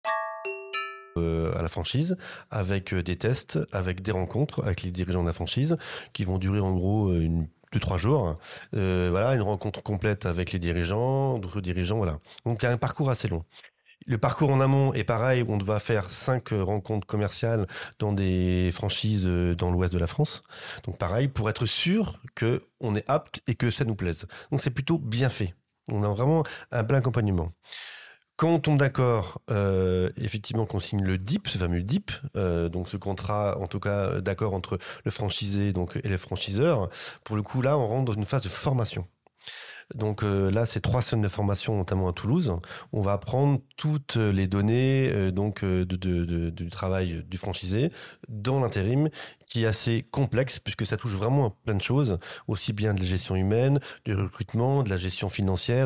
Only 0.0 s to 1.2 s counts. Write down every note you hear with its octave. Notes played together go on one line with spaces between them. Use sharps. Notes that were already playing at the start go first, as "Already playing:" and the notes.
E5 A5 C#6 D6 G#6 A#6
G4
E6 A6 D7 D#7 F7 F#7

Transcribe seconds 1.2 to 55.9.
euh, à la franchise, avec euh, des tests, avec des rencontres avec les dirigeants de la franchise, qui vont durer en gros une deux trois jours. voilà, une rencontre complète avec les dirigeants, d'autres dirigeants, voilà. Donc il y a un parcours assez long. Le parcours en amont est pareil, on va faire cinq rencontres commerciales dans des franchises dans l'ouest de la France. Donc pareil, pour être sûr que on est apte et que ça nous plaise. Donc c'est plutôt bien fait. On a vraiment un plein accompagnement. Quand on tombe d'accord, euh, effectivement, qu'on signe le DIP, ce fameux DIP, euh, donc ce contrat, en tout cas, d'accord entre le franchisé donc et les franchiseurs. Pour le coup, là, on rentre dans une phase de formation. Donc euh, là, c'est trois semaines de formation, notamment à Toulouse. On va apprendre toutes les données euh, donc euh, de, de, de, du travail du franchisé dans l'intérim, qui est assez complexe puisque ça touche vraiment à plein de choses, aussi bien de la gestion humaine, du recrutement, de la gestion financière.